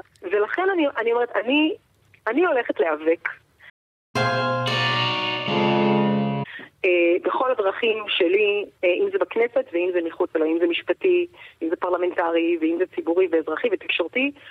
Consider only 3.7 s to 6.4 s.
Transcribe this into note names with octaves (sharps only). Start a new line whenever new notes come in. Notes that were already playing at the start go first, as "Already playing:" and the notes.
B2 C5 F5 G#5
D#4 F#4 D5
F2 C#3 G#3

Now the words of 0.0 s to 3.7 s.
ולכן אני, אני אומרת, אני, אני הולכת להיאבק